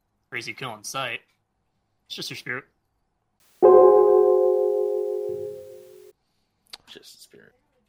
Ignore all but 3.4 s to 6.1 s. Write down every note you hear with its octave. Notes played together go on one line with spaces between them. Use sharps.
F#4 G#4 C5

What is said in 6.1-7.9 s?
Just spirit.